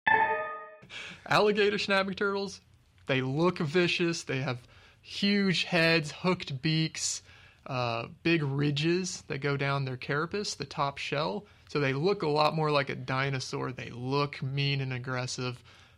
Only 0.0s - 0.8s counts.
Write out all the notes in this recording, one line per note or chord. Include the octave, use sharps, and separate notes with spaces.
A5
A4
D#5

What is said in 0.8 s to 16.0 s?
Alligator snapping turtles, they look vicious, they have huge heads, hooked beaks, uh, big ridges that go down their carapace, the top shell. So they look a lot more like a dinosaur. They look mean and aggressive.